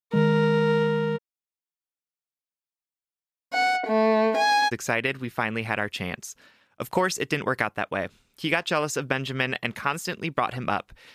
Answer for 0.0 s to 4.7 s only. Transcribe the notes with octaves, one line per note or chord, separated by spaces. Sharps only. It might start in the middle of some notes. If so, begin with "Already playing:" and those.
D#3 G#3 A#4
F#5
A3
G#5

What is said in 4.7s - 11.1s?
excited we finally had our chance. Of course, it didn't work out that way. He got jealous of Benjamin and constantly brought him up.